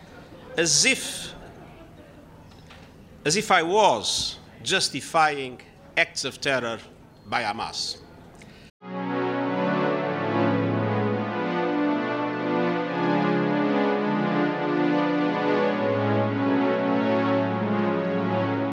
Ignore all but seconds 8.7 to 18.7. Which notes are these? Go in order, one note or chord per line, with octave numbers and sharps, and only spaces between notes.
B2 F#3 C#4 G#4
A4
D3 F#3 A3 D4 B4
A2 F3 A3 C#4
B4
A2 G#3 B3
C#5
F3 B3 D4 F5
F#5
B2 A3 D4
F3 B3 D4 A5
F#5
C#3 F3 G#3 D4 G#5
C#3 G#3 B3 D4
G#5
D3 F3 G#3 D4 B5
A5
F3 B3 D4 F#5
D5
B2 G#3 B3 D4
C#5
A2 G#3 C#4
B2 F#3 A3 C#4 B4
A2 F#3 A3 C#4 C#5
C#3 F3 G#3
C#5
A2 F#3 C#4 C#5
B4